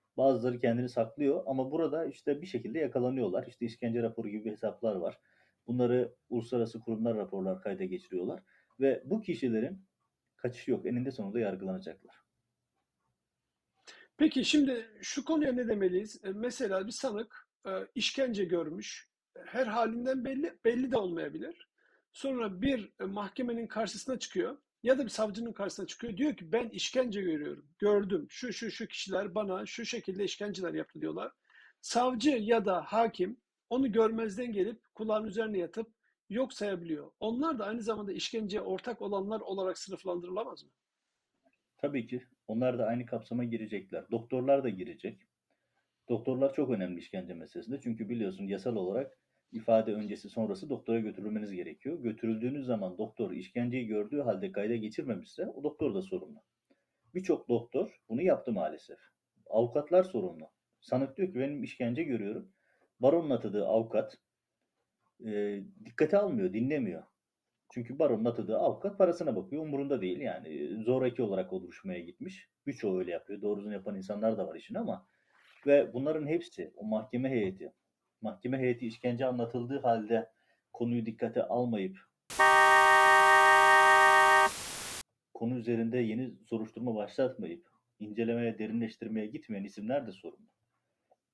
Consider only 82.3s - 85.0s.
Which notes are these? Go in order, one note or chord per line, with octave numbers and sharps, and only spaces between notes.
G4 D#5 A#5 C#6